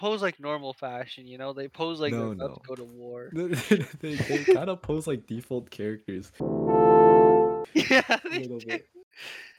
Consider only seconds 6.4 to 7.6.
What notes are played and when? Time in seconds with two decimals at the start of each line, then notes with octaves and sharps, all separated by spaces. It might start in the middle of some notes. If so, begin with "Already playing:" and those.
Already playing: D2 C3 E3
6.66 F4 A4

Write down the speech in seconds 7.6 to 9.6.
yeah, they do.